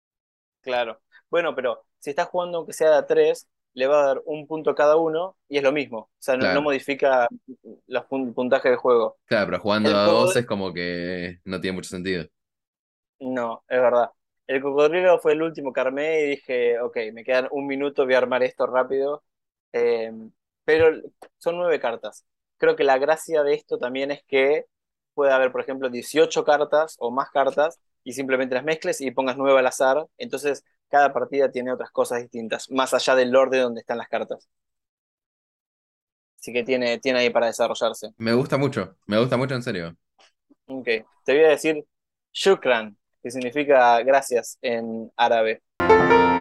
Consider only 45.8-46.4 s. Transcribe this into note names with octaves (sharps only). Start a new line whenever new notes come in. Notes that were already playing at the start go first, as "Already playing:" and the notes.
Already playing: F2 E3 F4
A4
F2
A#4